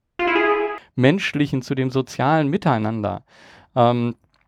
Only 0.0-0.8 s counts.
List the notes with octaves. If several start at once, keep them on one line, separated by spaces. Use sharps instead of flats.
F4
E4
G#4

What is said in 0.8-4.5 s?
menschlichen, zu dem sozialen Miteinander. Ähm,